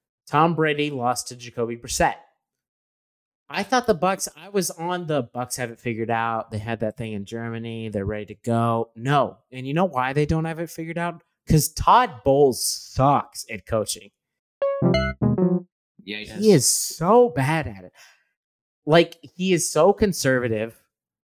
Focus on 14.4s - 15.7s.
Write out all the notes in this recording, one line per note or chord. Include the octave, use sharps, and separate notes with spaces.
C#5
C3 F3 G3
C2 E5 F#6 C7
D#2 B2 G#3
F3 F#3